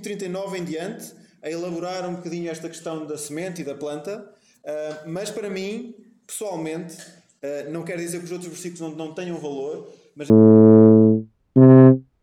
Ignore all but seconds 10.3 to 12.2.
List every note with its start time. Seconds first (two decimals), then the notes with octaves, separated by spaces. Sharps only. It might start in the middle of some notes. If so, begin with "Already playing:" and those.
Already playing: A2
11.56 C3